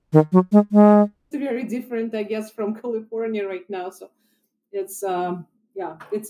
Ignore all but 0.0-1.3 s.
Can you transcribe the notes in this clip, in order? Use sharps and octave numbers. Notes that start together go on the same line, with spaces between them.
D#3
F#3
G#3
G#3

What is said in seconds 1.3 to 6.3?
very different, I guess, from California right now. So it's, um, yeah, it's